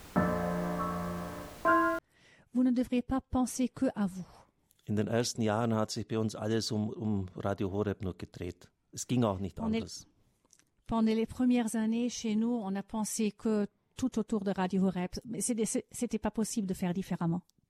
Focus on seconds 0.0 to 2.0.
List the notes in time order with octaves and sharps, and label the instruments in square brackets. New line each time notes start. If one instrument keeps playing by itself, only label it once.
[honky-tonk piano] A#1 F2 [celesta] E6 A6
[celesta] C#6 E6
[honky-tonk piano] E4 F6 [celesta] C6 G6 G#6